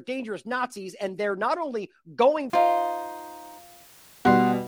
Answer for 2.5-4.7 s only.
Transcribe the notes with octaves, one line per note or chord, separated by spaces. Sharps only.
D#4 F4 C5
B2 G3 F#5 C6